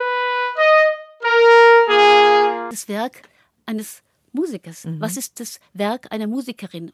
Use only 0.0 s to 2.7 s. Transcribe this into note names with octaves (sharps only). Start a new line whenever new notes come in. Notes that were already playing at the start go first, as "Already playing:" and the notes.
Already playing: B4
D#5
A#4
A#3 F4 G#4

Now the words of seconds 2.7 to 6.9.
das Werk eines Musikers? Mhm. Was ist das Werk einer Musikerin?